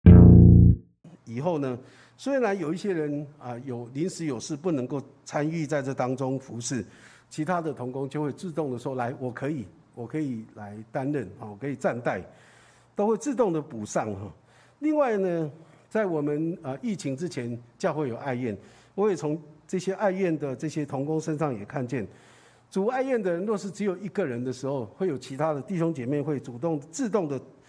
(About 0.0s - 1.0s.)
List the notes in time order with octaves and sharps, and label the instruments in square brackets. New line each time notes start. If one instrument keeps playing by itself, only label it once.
[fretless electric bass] A#1 F2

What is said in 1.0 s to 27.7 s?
以后呢，虽然有一些人啊有临时有事不能够参与在这当中服侍，其他的童工就会自动的说：“来，我可以，我可以来担任啊，我可以暂代，都会自动的补上哈。”另外呢。在我们啊疫情之前，教会有爱宴，我也从这些爱宴的这些童工身上也看见，主爱宴的人若是只有一个人的时候，会有其他的弟兄姐妹会主动自动的，